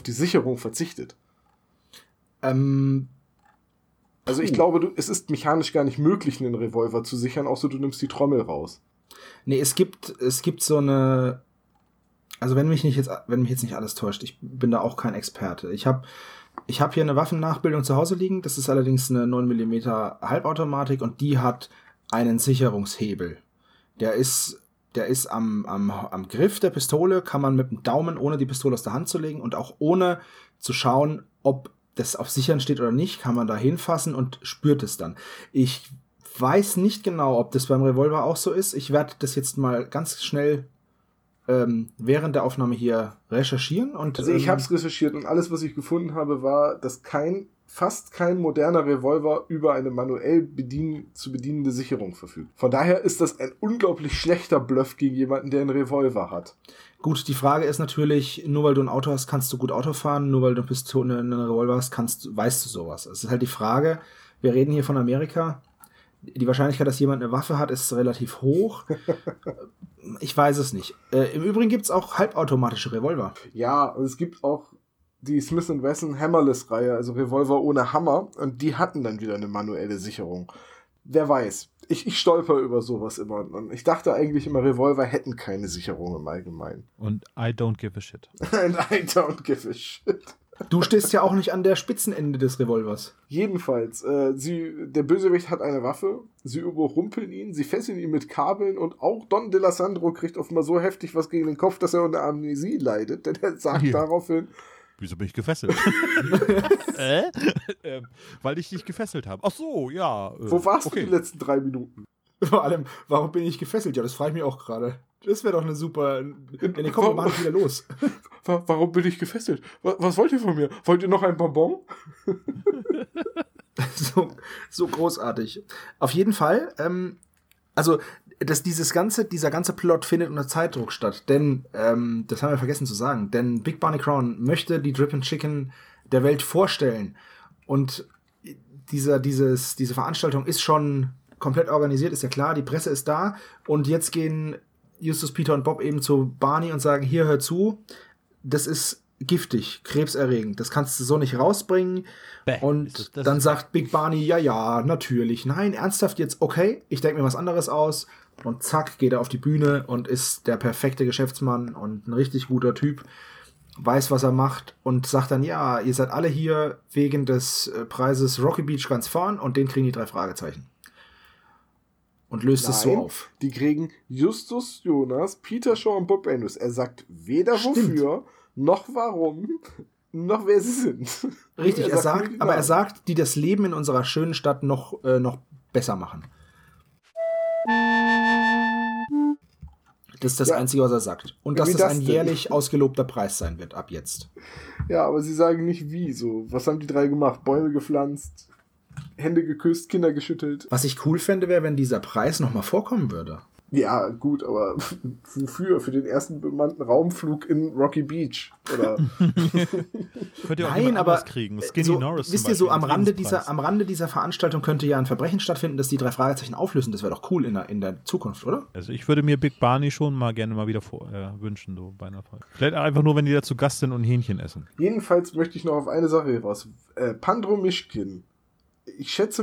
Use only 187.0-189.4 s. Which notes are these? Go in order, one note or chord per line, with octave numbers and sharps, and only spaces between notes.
E5
A#3 A5
D4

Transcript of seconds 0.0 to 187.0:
die Sicherung verzichtet. Ähm, Also ich glaube, du, es ist mechanisch gar nicht möglich, einen Revolver zu sichern, außer du nimmst die Trommel raus. Nee, es gibt, es gibt so eine, also wenn mich nicht jetzt, wenn mich jetzt nicht alles täuscht, ich bin da auch kein Experte. Ich habe ich hab hier eine Waffennachbildung zu Hause liegen, das ist allerdings eine 9 mm Halbautomatik und die hat einen Sicherungshebel. Der ist, der ist am, am, am Griff der Pistole, kann man mit dem Daumen, ohne die Pistole aus der Hand zu legen und auch ohne zu schauen, ob das auf Sichern steht oder nicht, kann man da hinfassen und spürt es dann. Ich weiß nicht genau, ob das beim Revolver auch so ist. Ich werde das jetzt mal ganz schnell ähm, während der Aufnahme hier recherchieren und Also ich ähm, habe es recherchiert und alles, was ich gefunden habe, war, dass kein fast kein moderner Revolver über eine manuell bedien zu bedienende Sicherung verfügt. Von daher ist das ein unglaublich schlechter Bluff gegen jemanden, der einen Revolver hat. Gut, die Frage ist natürlich, nur weil du ein Auto hast, kannst du gut Auto fahren, nur weil du eine Pistole, einen Revolver hast, kannst, du- weißt du sowas. Es ist halt die Frage, wir reden hier von Amerika. Die Wahrscheinlichkeit, dass jemand eine Waffe hat, ist relativ hoch. ich weiß es nicht. Äh, Im Übrigen gibt's auch halbautomatische Revolver. Ja, und es gibt auch die Smith Wesson Hammerless-Reihe, also Revolver ohne Hammer, und die hatten dann wieder eine manuelle Sicherung. Wer weiß. Ich, ich stolper über sowas immer. Und ich dachte eigentlich immer, Revolver hätten keine Sicherung im Allgemeinen. Und I don't give a shit. And I don't give a shit. Du stehst ja auch nicht an der Spitzenende des Revolvers. Jedenfalls, äh, sie, der Bösewicht hat eine Waffe, sie überrumpeln ihn, sie fesseln ihn mit Kabeln und auch Don De La Sandro kriegt offenbar so heftig was gegen den Kopf, dass er unter Amnesie leidet, denn er sagt Ja. daraufhin, Wieso bin ich gefesselt? äh? ähm, weil ich dich gefesselt habe. Ach so, ja. äh, wo warst okay. du die letzten drei Minuten? Vor allem, warum bin ich gefesselt? Ja, das frage ich mich auch gerade. Das wäre doch eine super. Ja, nee, komm, wir machen wieder los. Wa- Warum bin ich gefesselt? Wa- Was wollt ihr von mir? Wollt ihr noch ein Bonbon? so, so großartig. Auf jeden Fall, ähm, also dass dieses ganze, dieser ganze Plot findet unter Zeitdruck statt, denn ähm, das haben wir vergessen zu sagen, denn Big Barney Crown möchte die Drip and Chicken der Welt vorstellen und dieser, dieses, diese Veranstaltung ist schon komplett organisiert, ist ja klar, die Presse ist da und jetzt gehen Justus, Peter und Bob eben zu Barney und sagen, hier hör zu, das ist giftig, krebserregend, das kannst du so nicht rausbringen. Bäh, und dann sagt Big Barney, ja, ja, natürlich. Nein, ernsthaft jetzt, okay, ich denke mir was anderes aus. Und zack, geht er auf die Bühne und ist der perfekte Geschäftsmann und ein richtig guter Typ, weiß, was er macht und sagt dann, ja, ihr seid alle hier wegen des äh, Preises Rocky Beach ganz vorn und den kriegen die drei Fragezeichen. Und löst es so Nein, auf. Die kriegen Justus Jonas, Peter Shaw und Bob Andrews. Er sagt weder Stimmt. wofür, noch warum, noch wer sie sind. Richtig, er sagt, nur die aber er sagt, die das Leben in unserer schönen Stadt noch, äh, noch besser machen.